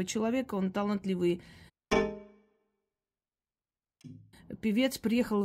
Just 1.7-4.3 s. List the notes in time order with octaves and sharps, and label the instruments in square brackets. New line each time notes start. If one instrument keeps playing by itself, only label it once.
[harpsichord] G#3 D#4 G4 A4